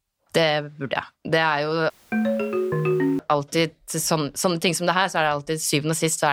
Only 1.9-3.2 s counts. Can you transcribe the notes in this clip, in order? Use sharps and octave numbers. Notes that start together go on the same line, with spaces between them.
A3
C#5
G#4
F#4
D#3
F#4
C#4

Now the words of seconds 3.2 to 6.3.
alltid sånne, sånne ting som det her, så er det alltid syvende og sist så